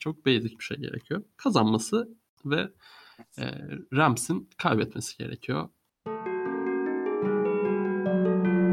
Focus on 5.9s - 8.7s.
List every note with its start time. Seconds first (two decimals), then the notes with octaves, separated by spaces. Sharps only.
6.06 A3 A4
6.26 F#4
6.45 A#3 C#4
6.67 F#4
6.86 D#4
7.06 G#4
7.22 G3 G#3 G#4
7.45 B4
7.65 G3 F#4
7.85 F#4
8.06 F#3 D5
8.25 A4
8.45 F#3 F4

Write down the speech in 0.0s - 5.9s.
çok basic bir şey gerekiyor. Kazanması ve e, Rams'in kaybetmesi gerekiyor.